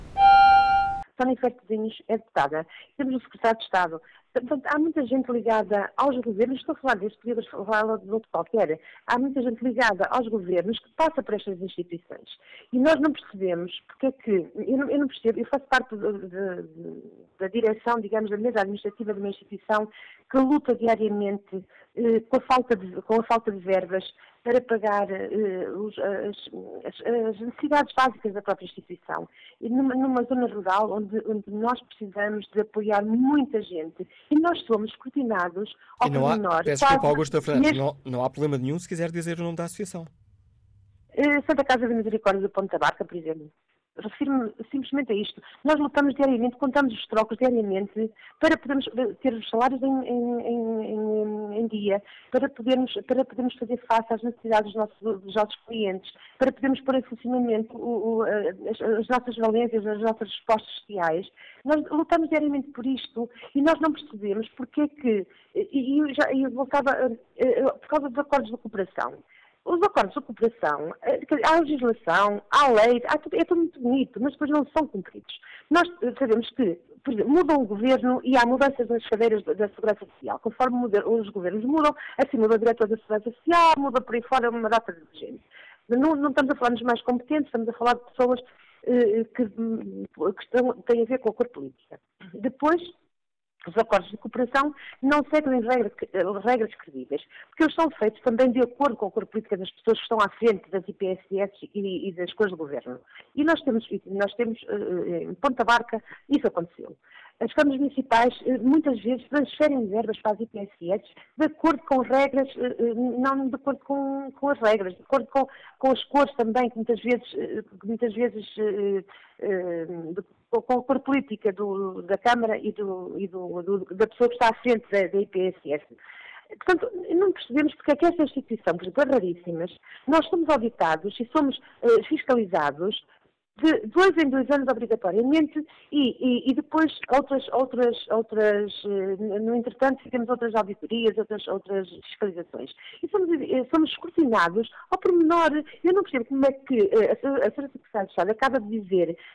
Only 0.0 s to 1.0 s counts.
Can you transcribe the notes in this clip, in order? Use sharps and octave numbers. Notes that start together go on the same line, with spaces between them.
G5 F6